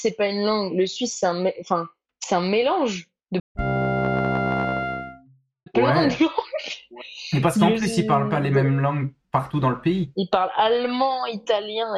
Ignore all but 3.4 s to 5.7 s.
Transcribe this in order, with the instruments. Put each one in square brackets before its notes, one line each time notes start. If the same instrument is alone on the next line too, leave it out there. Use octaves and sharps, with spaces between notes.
[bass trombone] C2 [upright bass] C3 [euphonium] G3 [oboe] F5